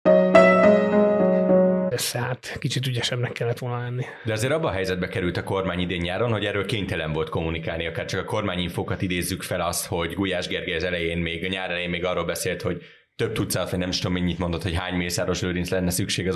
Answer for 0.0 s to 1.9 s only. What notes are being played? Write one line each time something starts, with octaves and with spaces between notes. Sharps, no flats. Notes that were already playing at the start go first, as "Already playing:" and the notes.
F#3 D#5
F#3 E5
G#3 D#5
G#3
F#3
F#3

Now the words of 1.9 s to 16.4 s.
össze, hát kicsit ügyesebbnek kellett volna lenni. De azért abban a helyzetbe került a kormány idén nyáron, hogy erről kénytelen volt kommunikálni, akár csak a kormányinfókat idézzük fel azt, hogy Gulyás Gergely az elején még, a nyár elején még arról beszélt, hogy több tudszát, vagy nem is tudom mennyit mondott, hogy hány Mészáros Lőrinc lenne szükség az